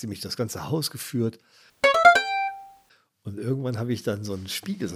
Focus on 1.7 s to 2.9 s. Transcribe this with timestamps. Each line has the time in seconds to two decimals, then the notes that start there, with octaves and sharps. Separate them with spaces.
1.84 C#5
1.94 E5
2.05 F5
2.15 G5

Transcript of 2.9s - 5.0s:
Und irgendwann habe ich dann so einen Spiegel, so